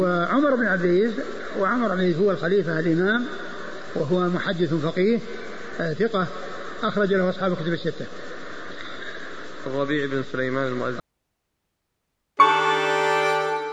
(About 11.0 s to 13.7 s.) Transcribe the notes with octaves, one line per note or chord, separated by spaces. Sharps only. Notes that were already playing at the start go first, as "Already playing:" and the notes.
D#3 D4 G4 A4 C#6